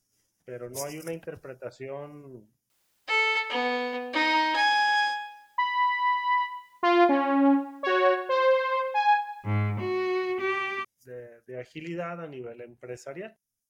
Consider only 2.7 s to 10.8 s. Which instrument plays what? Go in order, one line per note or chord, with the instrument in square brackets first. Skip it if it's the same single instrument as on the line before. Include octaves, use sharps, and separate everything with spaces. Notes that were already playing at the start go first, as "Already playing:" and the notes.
[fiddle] A4
B3
D#4
G#5
[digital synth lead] B5
[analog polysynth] F4
C#4
F#4 C#5
C5
G#5
[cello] G#2
F#4
G4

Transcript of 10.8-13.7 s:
de, agilidad a nivel empresarial.